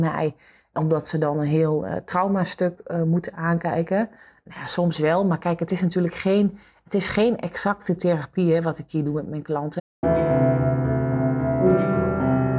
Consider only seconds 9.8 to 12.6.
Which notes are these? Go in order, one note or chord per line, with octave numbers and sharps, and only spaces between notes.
D2 E3
C3
D2
D2
C3
D2
F#3
E3 G3
E1
C3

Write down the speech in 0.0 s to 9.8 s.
mij omdat ze dan een heel uh, traumastuk uh, moeten aankijken. Nou ja, soms wel, maar kijk, het is natuurlijk geen, het is geen exacte therapie hè, wat ik hier doe met mijn klanten.